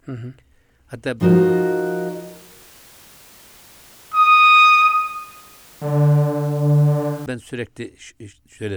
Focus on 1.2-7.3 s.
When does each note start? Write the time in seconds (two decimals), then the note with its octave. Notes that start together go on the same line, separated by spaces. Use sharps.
1.21 F3 D#4 F#4 A#4
4.14 D#6
5.82 D3